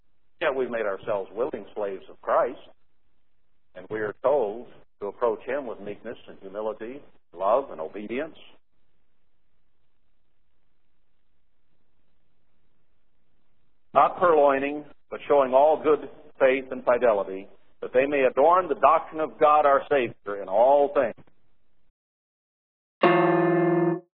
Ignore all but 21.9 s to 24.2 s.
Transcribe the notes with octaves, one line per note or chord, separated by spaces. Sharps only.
E3 F#3 F4 C#5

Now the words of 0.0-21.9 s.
Yet we've made ourselves willing slaves of Christ. And we are told to approach Him with meekness and humility, love and obedience. Not purloining, but showing all good faith and fidelity, that they may adorn the doctrine of God our Savior in all things.